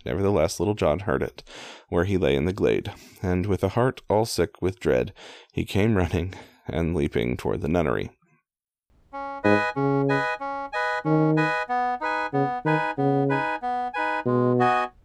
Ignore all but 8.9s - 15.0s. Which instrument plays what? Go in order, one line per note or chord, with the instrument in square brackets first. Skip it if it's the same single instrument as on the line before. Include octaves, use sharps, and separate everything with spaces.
[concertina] C#4
[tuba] G#2 [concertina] B4 D#5 G#5
[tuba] C#3 [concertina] C#4
[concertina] B4 D#5 G#5
C#4
B4 D#5 G#5
[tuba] D#3 [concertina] C#4
[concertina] B4 D#5 G#5
B3
D#4 B4 G#5
[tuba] C#3 [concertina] B3
[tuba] D#3 [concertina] D#4 B4 G#5
[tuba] C#3 [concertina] B3
[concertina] D#4 B4 G#5
B3
D#4 B4 G#5
[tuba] B2 [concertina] G#3
[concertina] B3 F#4 D#5 G#5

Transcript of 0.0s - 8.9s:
Nevertheless, Little John heard it, where he lay in the glade, and with a heart all sick with dread, he came running and leaping toward the nunnery.